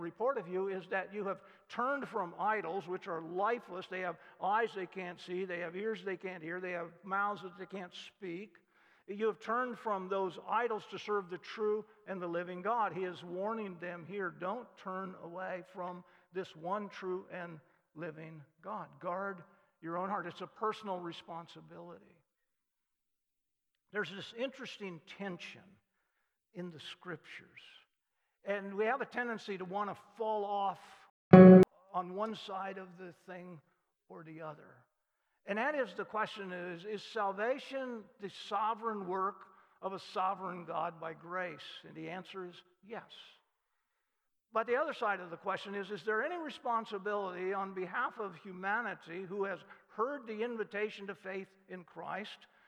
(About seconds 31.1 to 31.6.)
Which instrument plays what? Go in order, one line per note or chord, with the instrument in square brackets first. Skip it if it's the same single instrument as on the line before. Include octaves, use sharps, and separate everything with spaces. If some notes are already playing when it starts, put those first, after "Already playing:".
[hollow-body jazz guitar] F#3